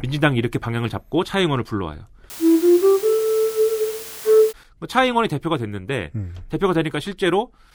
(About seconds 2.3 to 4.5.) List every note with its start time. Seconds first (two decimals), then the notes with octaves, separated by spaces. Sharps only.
2.41 E4
2.61 F4
2.81 G4
3.02 A4
4.26 A4